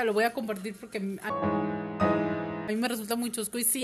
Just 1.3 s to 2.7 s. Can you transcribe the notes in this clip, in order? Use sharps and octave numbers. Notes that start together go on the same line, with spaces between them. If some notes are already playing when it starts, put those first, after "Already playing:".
Already playing: G#2 E3 G#3 C#5 C#6
G#2 E3 G#3
G#2 E3 G#3 D#5 D#6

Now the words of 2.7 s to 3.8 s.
mí me resulta muy chusco y sí